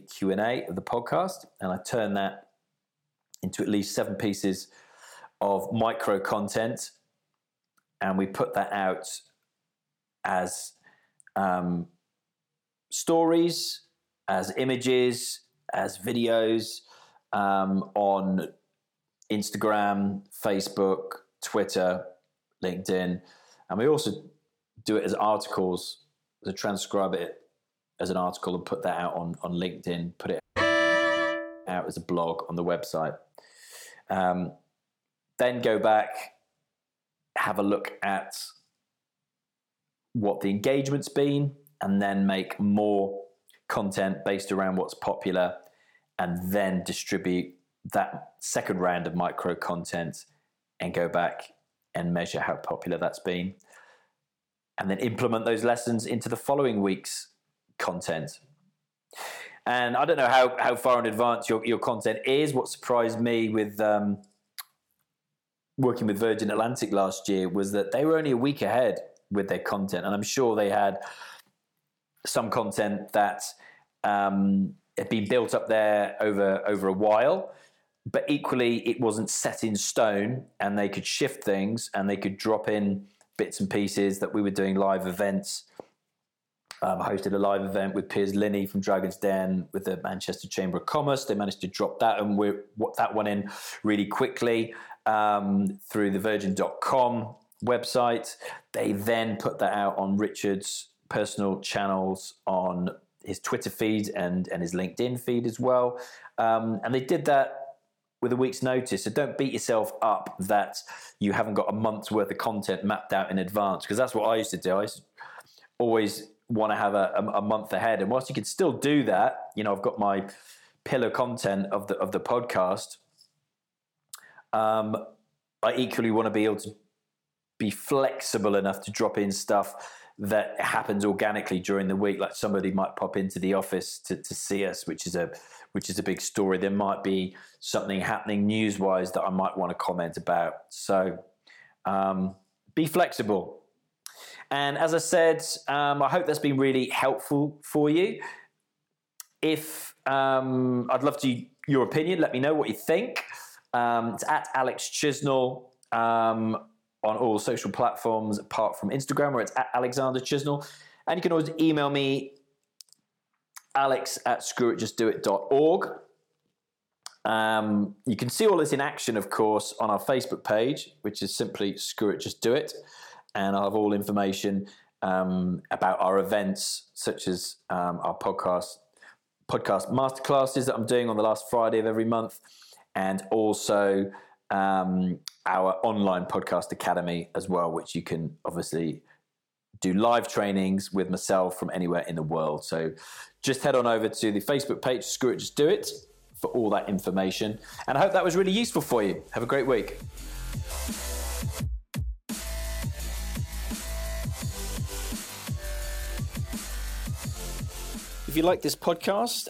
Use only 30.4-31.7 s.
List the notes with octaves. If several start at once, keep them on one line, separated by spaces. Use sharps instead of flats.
E4 D5